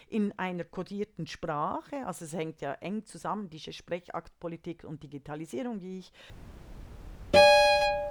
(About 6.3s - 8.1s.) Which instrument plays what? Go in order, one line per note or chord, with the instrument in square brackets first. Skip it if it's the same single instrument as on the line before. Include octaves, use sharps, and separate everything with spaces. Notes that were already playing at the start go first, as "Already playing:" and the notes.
[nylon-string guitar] D5 [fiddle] G#5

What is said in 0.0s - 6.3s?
in einer kodierten Sprache. Also es hängt ja eng zusammen, diese Sprechaktpolitik und Digitalisierung, wie ich